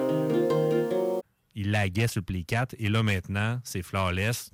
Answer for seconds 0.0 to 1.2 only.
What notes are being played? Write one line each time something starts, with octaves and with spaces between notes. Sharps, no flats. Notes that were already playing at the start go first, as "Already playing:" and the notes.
Already playing: C3 C4 D#4 A#4 C5
D#3
A#3 F4
D#3 C5
A#3 F4
F#3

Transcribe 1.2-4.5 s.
il laguait sur le Play 4 et là maintenant, c'est flawless.